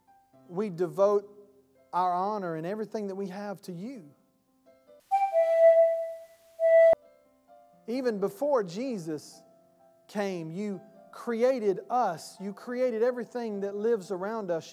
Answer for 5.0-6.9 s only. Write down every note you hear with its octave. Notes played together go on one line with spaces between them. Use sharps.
G5
E5
E5